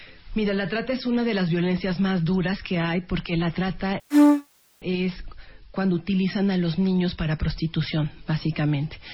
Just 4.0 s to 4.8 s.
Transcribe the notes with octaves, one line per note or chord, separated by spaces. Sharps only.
D4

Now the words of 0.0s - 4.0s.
Mira, la trata es una de las violencias más duras que hay porque la trata